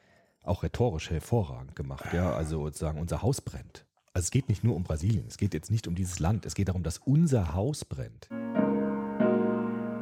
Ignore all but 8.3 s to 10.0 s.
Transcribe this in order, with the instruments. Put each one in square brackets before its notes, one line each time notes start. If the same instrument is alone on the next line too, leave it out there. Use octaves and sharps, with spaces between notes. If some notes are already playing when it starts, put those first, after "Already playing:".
Already playing: [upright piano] A#2 A#3 C#4 C#5
C#2 C#3 G#3 D#4 A#4
A#2 G#3 D#4 F#4 A#4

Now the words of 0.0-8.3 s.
Auch rhetorisch hervorragend gemacht, ja. Also sozusagen, unser Haus brennt. Also es geht nicht nur um Brasilien, es geht jetzt nicht um dieses Land, es geht darum, dass unser Haus brennt.